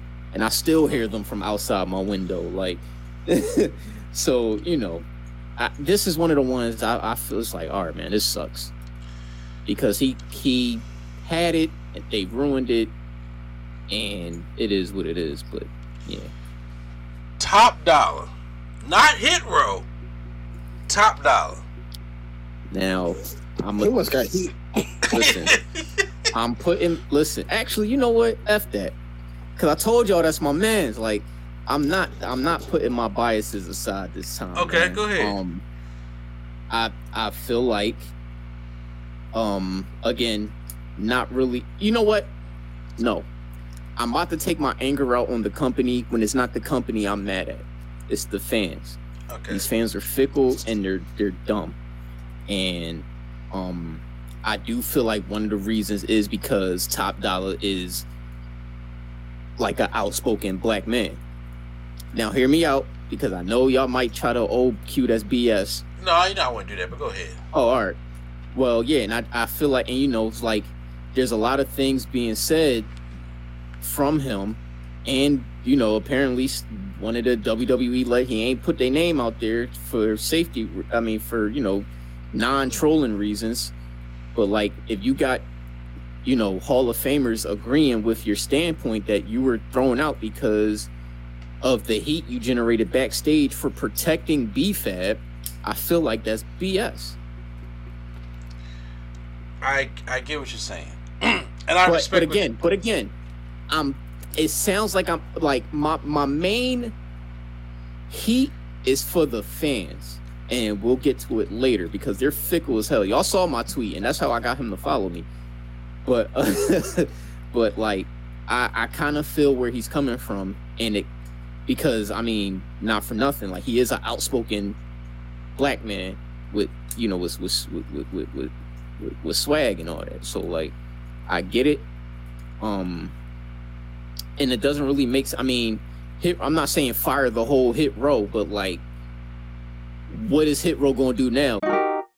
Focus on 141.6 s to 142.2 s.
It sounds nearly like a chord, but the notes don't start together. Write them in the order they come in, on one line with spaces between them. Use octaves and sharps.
D#4 F#4 A#4 G4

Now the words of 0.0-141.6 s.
and I still hear them from outside my window. Like, so, you know, I, this is one of the ones I, I feel it's like, all right, man, this sucks. Because he he had it and they ruined it and it is what it is. But yeah. Top dollar. Not hit row. Top dollar. Now I'm He a, must got heat. listen. I'm putting listen. Actually, you know what? F that. Cause I told y'all that's my man's. Like, I'm not. I'm not putting my biases aside this time. Okay, man. go ahead. Um, I I feel like, um, again, not really. You know what? No, I'm about to take my anger out on the company when it's not the company I'm mad at. It's the fans. Okay. These fans are fickle and they're they're dumb. And um I do feel like one of the reasons is because Top Dollar is like an outspoken black man. Now hear me out because I know y'all might try to oh cute as BS. No, you know I wouldn't do that, but go ahead. Oh, all right. Well, yeah, and I, I feel like, and you know, it's like there's a lot of things being said from him, and you know, apparently one of the WWE like he ain't put their name out there for safety. I mean, for you know, non-trolling reasons. But like, if you got, you know, Hall of Famers agreeing with your standpoint that you were thrown out because of the heat you generated backstage for protecting BFAB, I feel like that's BS. I I get what you're saying, and I but, respect. But again, but again, I'm. It sounds like I'm like my my main heat is for the fans, and we'll get to it later because they're fickle as hell. Y'all saw my tweet, and that's how I got him to follow me. But uh, but like I I kind of feel where he's coming from, and it because I mean not for nothing, like he is an outspoken black man with you know with with with with, with, with swag and all that. So like, I get it. Um, and it doesn't really make. I mean, hit. I'm not saying fire the whole hit row, but like, what is hit row going to do now?